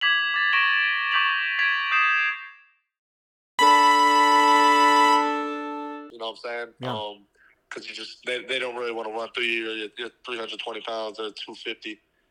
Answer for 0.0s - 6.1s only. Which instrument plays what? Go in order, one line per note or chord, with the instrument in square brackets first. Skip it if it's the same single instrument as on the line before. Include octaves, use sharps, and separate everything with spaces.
[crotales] D6 G#6 B6 F7 F#7
D6 A6
C#6 A#6 D7 E7 G7
C#6 D6 G6 B6 F7 F#7
G#6 A6 B6 D7 F7
D#6 G6 C7 E7
[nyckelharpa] D4 A4 [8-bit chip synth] B5